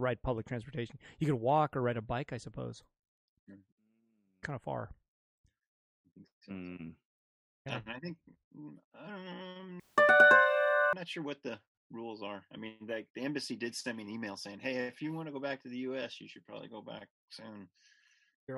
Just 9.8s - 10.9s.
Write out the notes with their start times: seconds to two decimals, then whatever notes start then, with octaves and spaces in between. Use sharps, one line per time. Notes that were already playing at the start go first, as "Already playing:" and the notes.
9.98 D5
10.09 F#5
10.20 F#5
10.31 C5